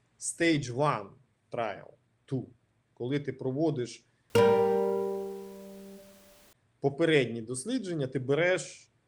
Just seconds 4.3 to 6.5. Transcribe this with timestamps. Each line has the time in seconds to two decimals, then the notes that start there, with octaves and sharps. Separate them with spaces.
4.35 G3 A#4